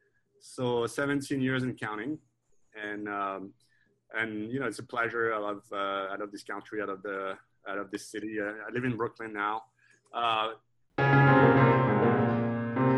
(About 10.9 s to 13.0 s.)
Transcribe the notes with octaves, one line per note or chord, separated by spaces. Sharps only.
C#3 C#4
C#3 C#4
C3 C4
A#2 A#3
C3 C4
C3 C4
G#2 G#3
A#2 A#3
C3 C4